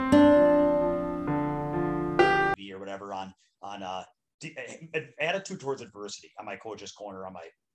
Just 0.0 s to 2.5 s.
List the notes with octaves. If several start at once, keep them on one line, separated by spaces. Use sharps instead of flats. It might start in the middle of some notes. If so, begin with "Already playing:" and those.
Already playing: C4
D4
F3
F3
D3
F3
G4